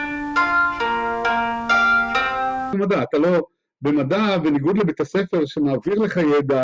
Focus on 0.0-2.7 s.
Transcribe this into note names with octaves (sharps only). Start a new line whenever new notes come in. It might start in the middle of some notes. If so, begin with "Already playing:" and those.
Already playing: D4
F4 F5
A#3
A#3
G4 F5
C4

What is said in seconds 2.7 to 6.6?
המדע. אתה לא... במדע, בניגוד לבית הספר שמעביר לך ידע,